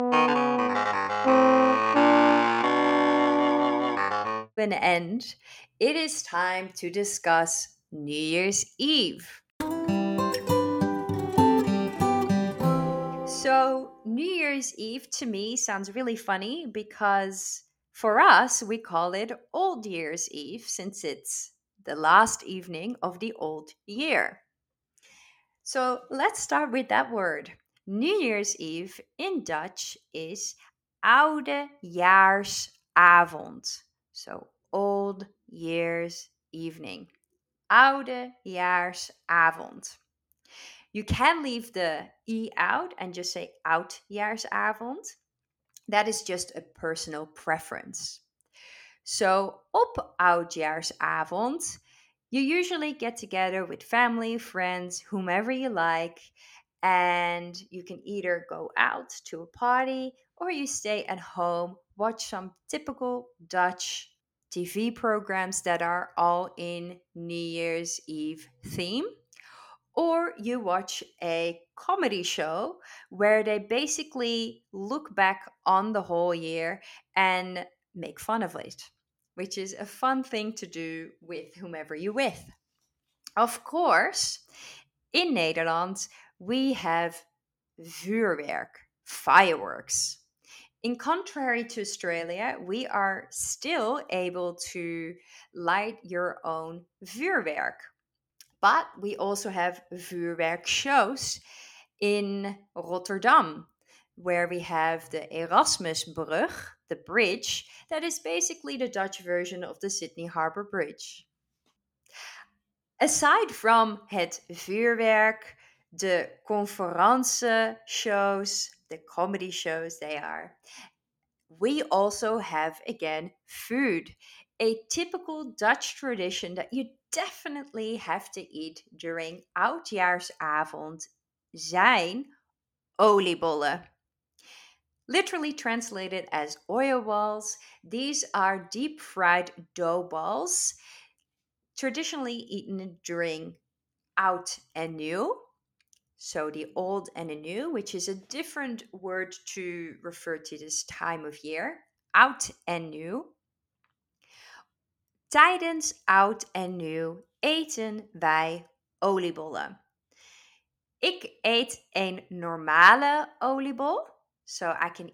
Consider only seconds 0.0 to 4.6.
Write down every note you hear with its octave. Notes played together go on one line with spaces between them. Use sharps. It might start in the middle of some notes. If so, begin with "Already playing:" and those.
Already playing: B3
D#3
D3
C#3
A2
G2
G#2
G#2
G2
G#2
A2 C4
A#2 D4
B2 D4
G2
G#2
A2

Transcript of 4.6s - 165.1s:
an end, it is time to discuss New Year's Eve. So, New Year's Eve to me sounds really funny because for us, we call it Old Year's Eve since it's the last evening of the old year. So let's start with that word. New Year's Eve in Dutch is Oudejaarsavond. So Old Year's Evening. Oudejaarsavond. You can leave the E out and just say Oudjaarsavond. That is just a personal preference. So op Oudjaarsavond you usually get together with family, friends, whomever you like, and you can either go out to a party or you stay at home, watch some typical Dutch TV programs that are all in New Year's Eve theme. Or you watch a comedy show where they basically look back on the whole year and make fun of it which is a fun thing to do with whomever you're with. Of course, in Nederland, we have vuurwerk, fireworks. In contrary to Australia, we are still able to light your own vuurwerk. But we also have vuurwerk shows in Rotterdam, where we have the Erasmusbrug, the bridge, that is basically the Dutch version of the Sydney Harbour Bridge. Aside from het vuurwerk, de conference shows, the comedy shows they are, we also have again food, a typical Dutch tradition that you definitely have to eat during Oudjaarsavond zijn oliebollen. Literally translated as oil balls, these are deep fried dough balls, traditionally eaten during oud en nieuw. So the old and the new, which is a different word to refer to this time of year. Oud en nieuw. Tijdens oud en nieuw eten wij oliebollen. Ik eet een normale oliebol. So I can